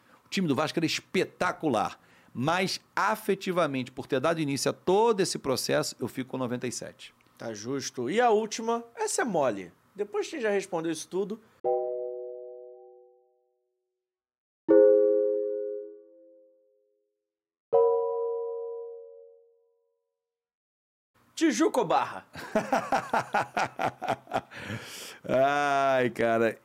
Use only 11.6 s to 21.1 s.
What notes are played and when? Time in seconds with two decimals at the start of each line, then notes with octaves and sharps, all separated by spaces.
11.64 F#4 B4 D#5 G5
14.69 E4 G#4 C5
17.73 A#4 C#5 F#5 B5